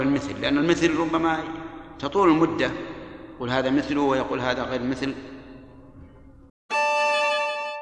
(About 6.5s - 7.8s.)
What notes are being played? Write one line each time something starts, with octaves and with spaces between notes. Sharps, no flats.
D5 A5